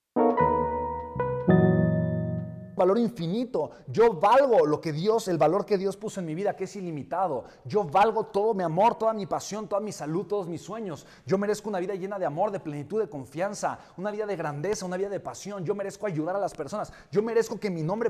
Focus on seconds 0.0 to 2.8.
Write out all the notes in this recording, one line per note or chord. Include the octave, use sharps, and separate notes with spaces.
B3 D#4 A4 A#4 C#5 F5
D#2 B4 A#5 B5
C2 B4
F#2 A#2 E3 F#3 D#5 A6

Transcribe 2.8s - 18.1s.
valor infinito, yo valgo lo que Dios, el valor que Dios puso en mi vida, que es ilimitado, yo valgo todo mi amor, toda mi pasión, toda mi salud, todos mis sueños, yo merezco una vida llena de amor, de plenitud, de confianza, una vida de grandeza, una vida de pasión, yo merezco ayudar a las personas, yo merezco que mi nombre